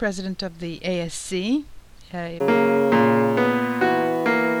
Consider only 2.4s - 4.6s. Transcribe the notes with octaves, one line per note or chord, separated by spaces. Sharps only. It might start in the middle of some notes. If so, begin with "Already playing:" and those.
Already playing: C#3 F#3
A#3
A#2
B3
E3 F#4
A#3